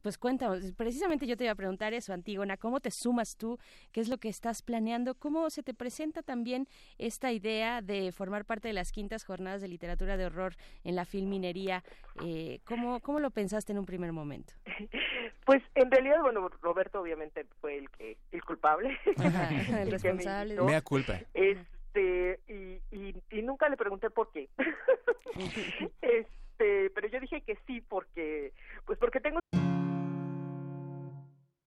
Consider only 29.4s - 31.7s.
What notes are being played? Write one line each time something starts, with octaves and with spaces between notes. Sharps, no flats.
C#3 F3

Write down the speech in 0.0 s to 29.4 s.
pues cuéntanos, precisamente yo te iba a preguntar eso, Antígona, ¿cómo te sumas tú? ¿Qué es lo que estás planeando? ¿Cómo se te presenta también esta idea de formar parte de las quintas jornadas de literatura de horror en la filminería? Eh, ¿cómo, ¿Cómo lo pensaste en un primer momento? Pues en realidad, bueno, Roberto obviamente fue el que el culpable, el, responsable. Me, da culpa. Este y, y, y nunca le pregunté por qué. este, pero yo dije que sí porque pues porque tengo